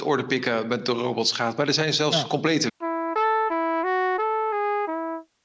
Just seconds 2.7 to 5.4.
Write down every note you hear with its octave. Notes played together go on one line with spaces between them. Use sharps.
E4
A4
E4
F#4
A4
G#4
E4